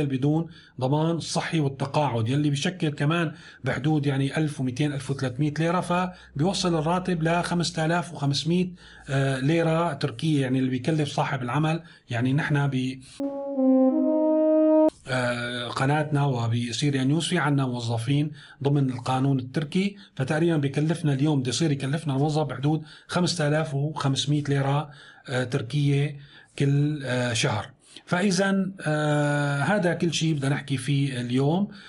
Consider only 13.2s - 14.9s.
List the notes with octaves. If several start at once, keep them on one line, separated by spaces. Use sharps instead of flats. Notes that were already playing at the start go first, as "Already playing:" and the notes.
Already playing: C#4
C4
D#4